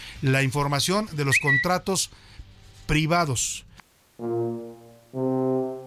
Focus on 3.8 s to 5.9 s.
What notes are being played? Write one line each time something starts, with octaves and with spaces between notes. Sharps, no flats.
A#2
C3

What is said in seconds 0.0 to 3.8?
la información de los contratos privados.